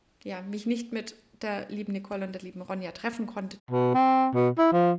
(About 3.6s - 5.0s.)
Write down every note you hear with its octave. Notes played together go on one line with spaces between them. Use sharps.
B2
C4
B2
E4
F3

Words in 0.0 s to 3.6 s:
ja, mich nicht mit der lieben Nicole und der lieben Ronja treffen konnte.